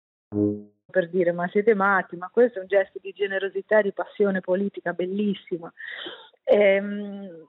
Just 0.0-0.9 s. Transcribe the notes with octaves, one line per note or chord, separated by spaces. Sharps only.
G#2